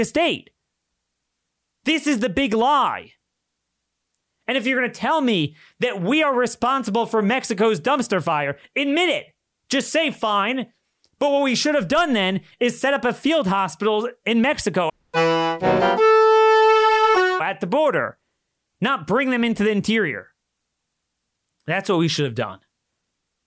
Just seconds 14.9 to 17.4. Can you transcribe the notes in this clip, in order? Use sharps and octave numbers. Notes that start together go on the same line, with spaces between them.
E3 B4
D#2 B2 F#3
F#3 G3 A#3 B3 F4 G4
A4
F#4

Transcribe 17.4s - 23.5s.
at the border, not bring them into the interior. That's what we should have done.